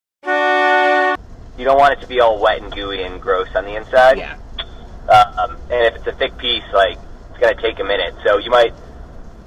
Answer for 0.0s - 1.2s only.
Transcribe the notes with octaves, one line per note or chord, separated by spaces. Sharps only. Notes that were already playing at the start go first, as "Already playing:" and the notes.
D4 F#4